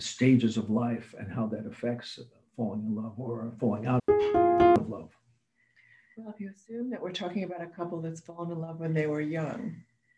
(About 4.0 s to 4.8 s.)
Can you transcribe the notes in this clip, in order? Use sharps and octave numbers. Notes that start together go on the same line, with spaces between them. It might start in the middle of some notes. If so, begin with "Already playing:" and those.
G#4
F4
F4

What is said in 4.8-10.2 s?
of love. Well, if you assume that we're talking about a couple that's fallen in love when they were young,